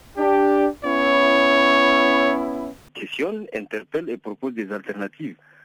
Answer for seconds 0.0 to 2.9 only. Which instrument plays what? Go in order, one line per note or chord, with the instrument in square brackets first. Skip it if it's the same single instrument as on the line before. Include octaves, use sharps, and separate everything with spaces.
[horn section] D4 G4
[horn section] B3 C#4 E4 [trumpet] C#5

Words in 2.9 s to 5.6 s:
questionne, interpelle et propose des alternatives.